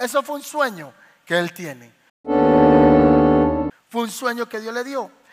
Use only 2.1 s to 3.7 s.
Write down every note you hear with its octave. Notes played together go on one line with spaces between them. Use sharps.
D#2 B3 C#4 D4 A4